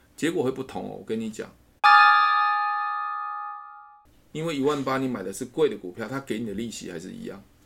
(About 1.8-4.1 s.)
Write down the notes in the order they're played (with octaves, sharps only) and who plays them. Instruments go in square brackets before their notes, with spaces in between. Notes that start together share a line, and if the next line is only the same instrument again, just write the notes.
[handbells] G#5 D6 D#6 F6 A6